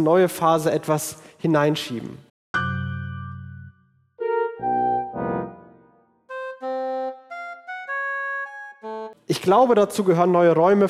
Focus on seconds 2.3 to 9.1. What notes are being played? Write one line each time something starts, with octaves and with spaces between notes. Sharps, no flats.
F#2 C3 F#3 D6 F#6 G6
F#4 A4 A#4
B1 G5
C2 F2 A#2 D#3 B3
C5
C4
F5
F#5
C#5
G#5
A3